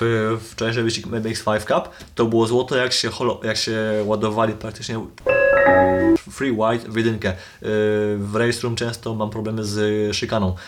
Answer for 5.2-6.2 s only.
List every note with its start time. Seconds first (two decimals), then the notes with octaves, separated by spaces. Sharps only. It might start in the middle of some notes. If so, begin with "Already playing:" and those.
5.26 C5 C#5 E7
5.53 E6 A#6
5.66 F#2 G#5 A#6
6.00 E4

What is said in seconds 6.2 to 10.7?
free white w jedynkę. Yy, w race room często mam problemy z szykaną.